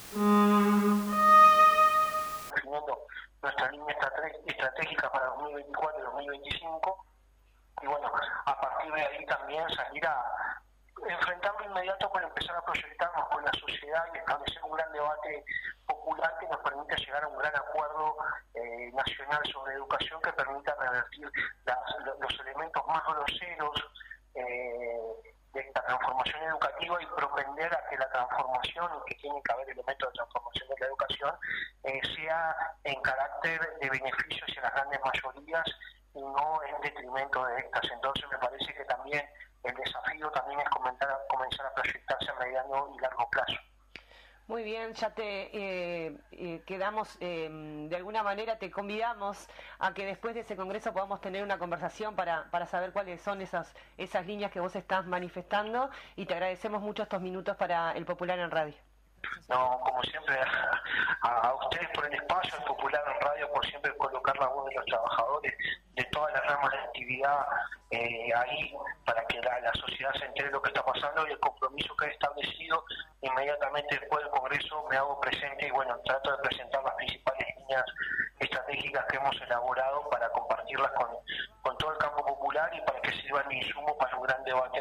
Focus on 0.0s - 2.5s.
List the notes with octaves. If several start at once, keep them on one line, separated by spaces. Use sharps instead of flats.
G#3
D#5